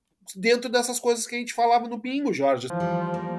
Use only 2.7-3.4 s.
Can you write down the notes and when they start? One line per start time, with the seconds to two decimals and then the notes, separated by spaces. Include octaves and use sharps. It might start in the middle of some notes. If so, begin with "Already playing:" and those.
Already playing: E3 F3
2.80 G3
3.14 A#3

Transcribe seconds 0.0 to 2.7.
dentro dessas coisas que a gente falava no bingo, Jorge.